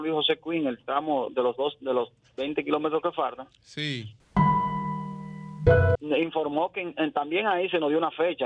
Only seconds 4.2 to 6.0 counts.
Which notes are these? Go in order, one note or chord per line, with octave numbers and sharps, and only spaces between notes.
D#3 G3 B5
F#2 B2 D#3 B4 E5 F#6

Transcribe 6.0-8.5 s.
informó que en- en- también ahí se nos dio una fecha.